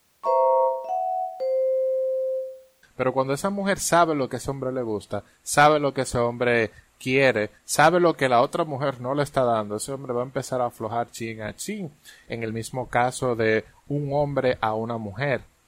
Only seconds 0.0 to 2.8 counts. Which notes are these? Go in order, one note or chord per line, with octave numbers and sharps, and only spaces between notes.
B4 C5 E5 A#5 C#6
E5 F#5
C5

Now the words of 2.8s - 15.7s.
Pero cuando esa mujer sabe lo que ese hombre le gusta, sabe lo que ese hombre quiere, sabe lo que la otra mujer no le está dando, ese hombre va a empezar a aflojar chin a chin. En el mismo caso de un hombre a una mujer.